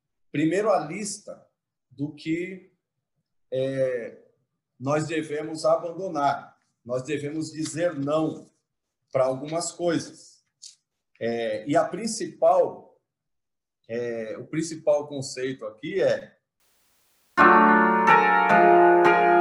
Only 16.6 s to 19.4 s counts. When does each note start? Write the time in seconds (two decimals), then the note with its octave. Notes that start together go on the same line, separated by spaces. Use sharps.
17.37 F#3 A3 D4 F4
18.07 A4 A#4 G#5 A#5
18.49 F3 G#3
19.05 F3 G#4 A#4 G#5